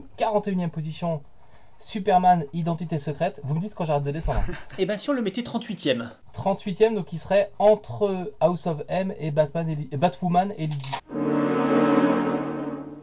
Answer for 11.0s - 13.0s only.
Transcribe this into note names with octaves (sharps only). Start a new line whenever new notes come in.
D3 F#3 A#3 C4 C#4 D#4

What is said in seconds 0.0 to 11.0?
41e position Superman Identité Secrète. Vous me dites quand j'arrête de descendre. Et bien si on le mettait 38ème 38e, donc il serait entre House of M et, Batman et, et Batwoman.